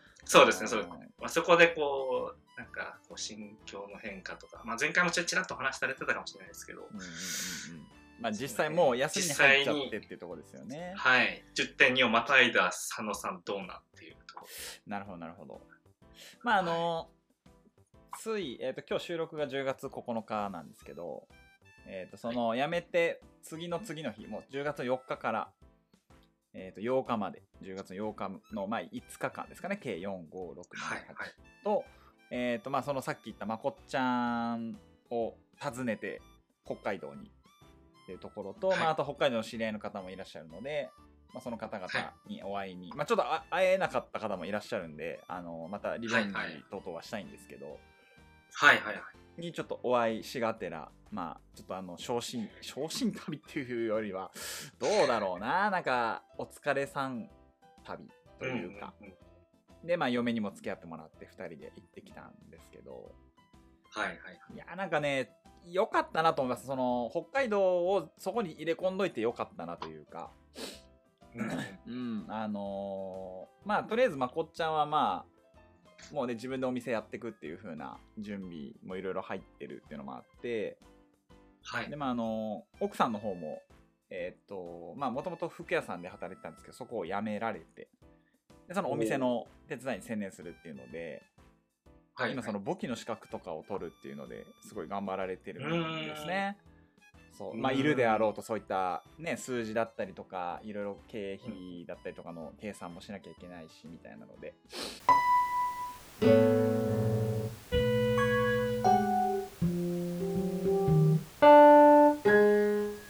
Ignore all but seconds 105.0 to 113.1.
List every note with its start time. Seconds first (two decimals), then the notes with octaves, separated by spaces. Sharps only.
105.09 B5
106.22 A2 A3 B3 C#5
106.83 A#1 G#2
107.72 B1 A2 B4
108.18 C#6 G#6
108.84 G#3 G4 F#5
109.62 F3
110.20 G4
110.36 F#3
110.65 G4
110.88 D#3
111.42 D4
112.25 G#3 G#6